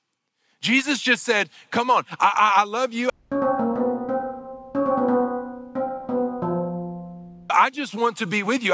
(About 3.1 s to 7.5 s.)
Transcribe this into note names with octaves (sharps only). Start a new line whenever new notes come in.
C#4
C4
A#3
B3
C4
C#4
C4
B3
B3
C4
B3
F3